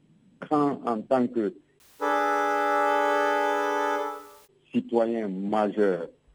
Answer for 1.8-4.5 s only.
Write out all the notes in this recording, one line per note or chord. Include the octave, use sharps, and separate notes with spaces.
D4 G#4 A4 B4